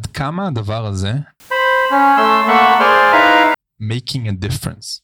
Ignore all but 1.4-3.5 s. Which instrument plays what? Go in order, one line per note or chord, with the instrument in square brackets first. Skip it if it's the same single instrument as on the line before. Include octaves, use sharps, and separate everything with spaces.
[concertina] C5 B5
C#4
A3 C6 E6
A3 A#3 F#5 B5 C#6 E6
G#4 C5 D5 C6 F6
D#4 E4 B4 E5 F5 A#5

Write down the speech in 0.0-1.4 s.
כמה הדבר הזה